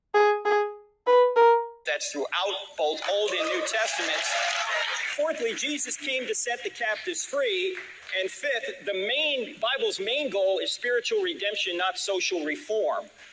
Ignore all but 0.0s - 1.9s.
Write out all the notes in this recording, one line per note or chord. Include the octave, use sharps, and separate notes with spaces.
G#4
G#4
B4
A#4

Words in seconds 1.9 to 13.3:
That's throughout both Old and New Testaments. Fourthly, Jesus came to set the captives free. And fifth, the main Bible's main goal is spiritual redemption, not social reform.